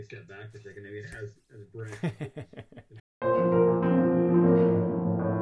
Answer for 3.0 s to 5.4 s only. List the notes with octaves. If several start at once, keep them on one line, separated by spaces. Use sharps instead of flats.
A#2 C5
F3
A#2 A#4
A#2
F3 C4
F3
A#2
F3
C4
A2 A#3
A2
A2
F3
A2
A2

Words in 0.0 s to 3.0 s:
a step back for a second. I mean, as as Brent is